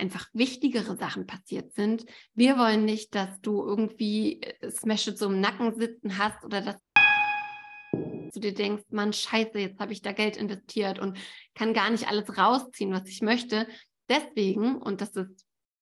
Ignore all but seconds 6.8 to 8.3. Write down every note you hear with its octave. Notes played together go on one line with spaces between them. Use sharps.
G#5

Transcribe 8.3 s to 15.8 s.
du dir denkst, Mann, scheiße, jetzt habe ich da Geld investiert und kann gar nicht alles rausziehen, was ich möchte. Deswegen, und das ist